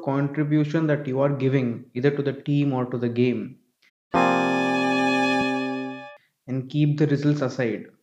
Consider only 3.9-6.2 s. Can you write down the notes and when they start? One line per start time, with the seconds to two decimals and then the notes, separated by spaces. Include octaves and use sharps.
4.14 C3 F3 A#3 C4 D5 G#5